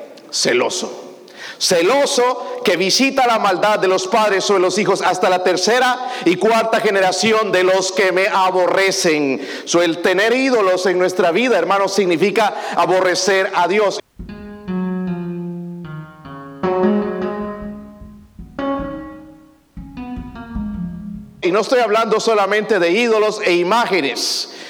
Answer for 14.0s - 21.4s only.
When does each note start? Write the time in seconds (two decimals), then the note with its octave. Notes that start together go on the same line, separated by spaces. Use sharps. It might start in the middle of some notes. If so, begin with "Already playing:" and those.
14.19 A#3
14.29 G#3
14.67 F#3
15.07 F3
15.84 D#3
16.24 C#3
16.63 F#3
16.83 G#3
17.02 F#3
17.21 G#3
17.41 G#3
17.61 C#4
18.01 G#3
18.39 B3
18.58 C#4
18.79 D#4
19.77 C#4
19.97 B3
20.16 B3
20.35 A#3
20.55 G#3
20.74 F3
21.14 C#3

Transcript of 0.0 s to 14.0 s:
celoso celoso que visita la maldad de los padres sobre los hijos hasta la tercera y cuarta generación de los que me aborrecen. So, el tener ídolos en nuestra vida, hermanos, significa aborrecer a Dios.